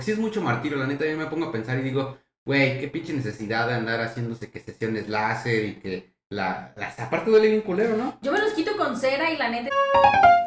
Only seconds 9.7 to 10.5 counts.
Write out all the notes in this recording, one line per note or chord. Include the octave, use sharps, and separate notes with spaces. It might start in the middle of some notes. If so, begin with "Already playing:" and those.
Already playing: C#5
A#5
G#5
G5
F5